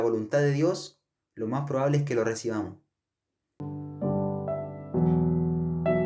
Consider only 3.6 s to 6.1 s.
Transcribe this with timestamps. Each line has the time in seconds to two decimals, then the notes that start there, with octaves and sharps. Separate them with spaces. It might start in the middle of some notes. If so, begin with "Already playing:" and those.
Already playing: G2 D3
4.01 G2 D3 G3 D5
4.48 E5
4.94 E2 B2 F#3
5.86 B2 F#3 E5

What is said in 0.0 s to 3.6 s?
voluntad de Dios, lo más probable es que lo recibamos.